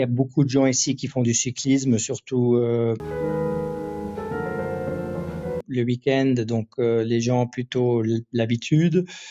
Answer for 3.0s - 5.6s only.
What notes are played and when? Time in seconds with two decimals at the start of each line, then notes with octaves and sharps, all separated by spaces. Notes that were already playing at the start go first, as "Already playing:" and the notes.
Already playing: D#2 G#4
3.11 B4
3.20 D#3 G#3 A#4
3.29 B4
3.48 D#2
3.75 D#3 G#3
4.04 F#2
4.17 A4
4.31 D3 F3 A3 A#4
4.46 C5
4.59 F#2 C5
4.87 D3 F3 A3 C5
5.15 E2 C5
5.43 F#3 B4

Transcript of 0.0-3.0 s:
a beaucoup de gens ici qui font du cyclisme, surtout euh,